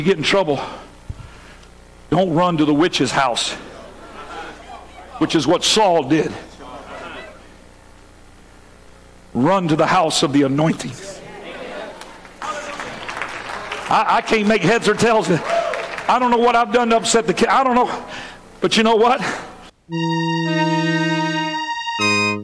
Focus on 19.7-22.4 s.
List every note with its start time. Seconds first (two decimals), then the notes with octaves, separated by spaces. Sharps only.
19.91 E3 A#5
20.46 D#4
21.99 G#2 D#4 C6 D#6